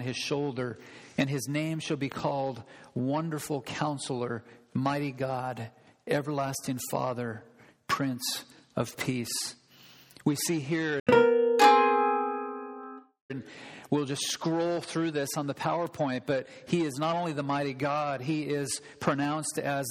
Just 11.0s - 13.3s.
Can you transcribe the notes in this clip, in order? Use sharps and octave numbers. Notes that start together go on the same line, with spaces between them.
B3 A#4
C4 D4 G#4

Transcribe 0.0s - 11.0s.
his shoulder, and his name shall be called Wonderful Counselor, Mighty God, Everlasting Father, Prince of Peace. We see here,